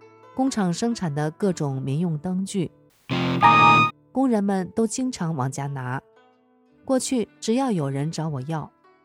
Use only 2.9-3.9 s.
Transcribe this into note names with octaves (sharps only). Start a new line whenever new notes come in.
C3 F3
A#2 D#3 A3 G#5 A#5 D6 D#6